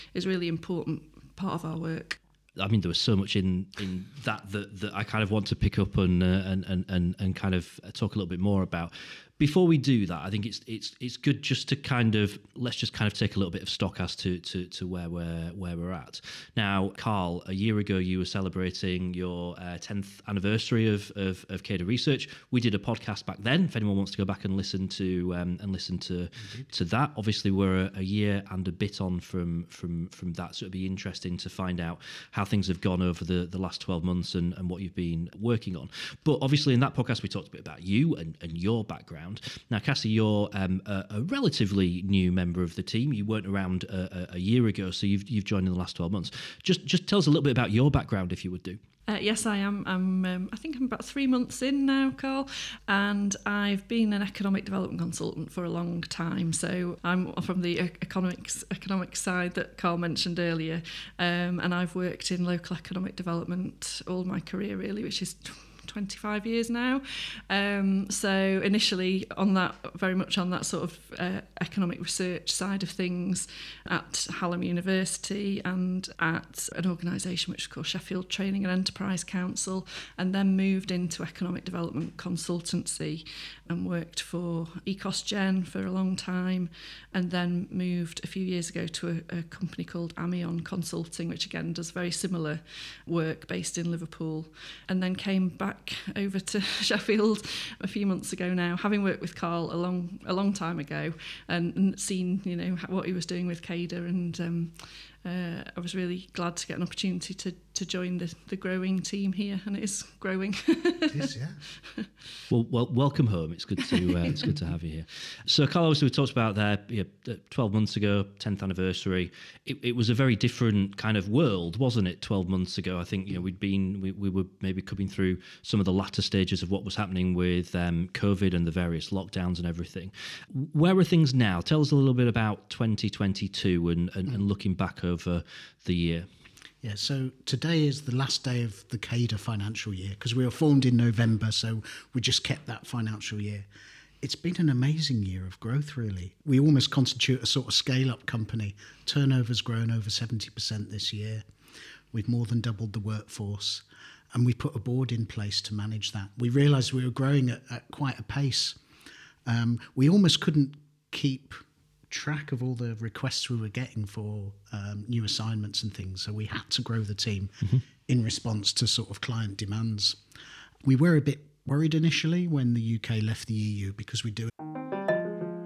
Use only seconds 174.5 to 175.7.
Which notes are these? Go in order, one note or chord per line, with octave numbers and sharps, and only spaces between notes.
D#3
C4
G3
F3 D#5
G#3
F3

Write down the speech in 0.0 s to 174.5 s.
is really important part of our work. I mean, there was so much in in that that, that I kind of want to pick up on uh, and, and and and kind of talk a little bit more about before we do that, I think it's it's it's good just to kind of let's just kind of take a little bit of stock as to to, to where we're where we're at. Now, Carl, a year ago you were celebrating your uh, tenth anniversary of, of of CADA Research. We did a podcast back then. If anyone wants to go back and listen to um, and listen to to that, obviously we're a, a, year and a bit on from from from that. So it'd be interesting to find out how things have gone over the the last twelve months and, and what you've been working on. But obviously in that podcast we talked a bit about you and, and your background Now, Cassie, you're um, a, a, relatively new member of the team. You weren't around a, a, year ago, so you've, you've joined in the last 12 months. Just, just tell us a little bit about your background, if you would do. Uh, yes, I am. I'm, um, I think I'm about three months in now, Carl, and I've been an economic development consultant for a long time. So I'm from the economics economics side that Carl mentioned earlier, um, and I've worked in local economic development all my career, really, which is 25 years now. Um, so initially on that, very much on that sort of uh, economic research side of things at Hallam University and at an organisation which is called Sheffield Training and Enterprise Council, and then moved into economic development consultancy and worked for Ekosgen for a long time, and then moved a few years ago to a, a company called Amion Consulting, which again does very similar work based in Liverpool, and then came back back over to Sheffield a few months ago now, having worked with Carl a long a long time ago and, and seen you know what he was doing with CADA and um, uh, I was really glad to get an opportunity to, to join the, the growing team here, and it is growing. it is, yeah. well, well, welcome home. It's good to uh, it's good to have you here. So, Carlos, we talked about there you know, twelve months ago, tenth anniversary. It, it, was a very different kind of world, wasn't it? Twelve months ago, I think you know we'd been we, we were maybe coming through some of the latter stages of what was happening with um, COVID and the various lockdowns and everything. Where are things now? Tell us a little bit about 2022 and, and, and looking back over the year? Yeah, so today is the last day of the CADA financial year because we were formed in November, so we just kept that financial year. It's been an amazing year of growth, really. We almost constitute a sort of scale up company. Turnover's grown over 70% this year. We've more than doubled the workforce, and we put a board in place to manage that. We realised we were growing at, at quite a pace. Um, we almost couldn't keep track of all the requests we were getting for um, new assignments and things. So we had to grow the team mm-hmm. in response to sort of client demands. We were a bit worried initially when the UK left the EU because we do